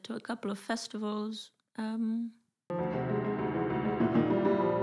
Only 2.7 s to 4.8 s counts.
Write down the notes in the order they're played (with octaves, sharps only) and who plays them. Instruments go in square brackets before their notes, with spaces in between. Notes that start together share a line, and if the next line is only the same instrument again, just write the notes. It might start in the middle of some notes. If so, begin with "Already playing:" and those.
Already playing: [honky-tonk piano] D#3 [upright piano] F3
[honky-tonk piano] D2
C3
G#3
G#3
D2
E3
D2
G#3
[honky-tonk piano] A#2 [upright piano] E3
[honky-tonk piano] A#2 [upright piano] D#3
[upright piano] E3 [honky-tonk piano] G3
[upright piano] E3 [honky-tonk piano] G3
[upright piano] F3